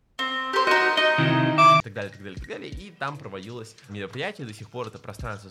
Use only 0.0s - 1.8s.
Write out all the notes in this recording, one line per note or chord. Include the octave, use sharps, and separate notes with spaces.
C4
G4 C5
D#4 F#4 D#5
D#4 D#5
C3 D#3 E4
E5 D6